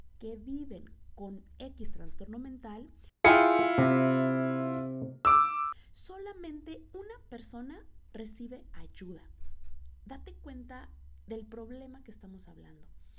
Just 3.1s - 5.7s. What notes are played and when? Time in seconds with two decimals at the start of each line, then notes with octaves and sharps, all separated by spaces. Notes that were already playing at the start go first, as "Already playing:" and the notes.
3.24 E4 F4 G#4 G5 C#7
3.78 C3
5.25 D6 E6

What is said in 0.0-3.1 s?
que viven con X trastorno mental,